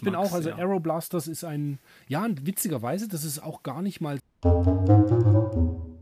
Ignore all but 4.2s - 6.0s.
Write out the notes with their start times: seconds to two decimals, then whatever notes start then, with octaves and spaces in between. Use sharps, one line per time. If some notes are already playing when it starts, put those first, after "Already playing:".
4.45 F2
4.66 F#2
4.88 G#2
5.10 A#2
5.24 G#2
5.33 A2
5.55 E2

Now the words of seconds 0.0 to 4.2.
bin mag's auch, also sehr. Aeroblasters ist ein, ja, und witzigerweise, das ist auch gar nicht mal